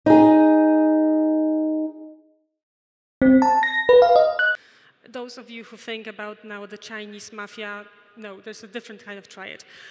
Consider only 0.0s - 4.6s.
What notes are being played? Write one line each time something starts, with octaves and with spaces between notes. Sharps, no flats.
D#4 G#4
C4
A5
A#6
B4
F5
D#5
F#6